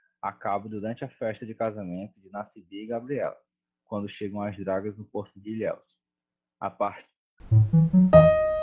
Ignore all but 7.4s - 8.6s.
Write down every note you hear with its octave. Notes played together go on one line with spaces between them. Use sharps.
A2
E3
F#3
E3 D#5